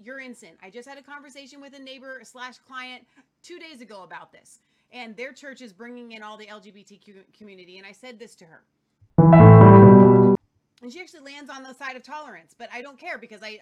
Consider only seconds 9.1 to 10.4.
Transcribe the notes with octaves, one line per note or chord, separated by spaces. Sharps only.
E3
E5
A2
G3
B2
G3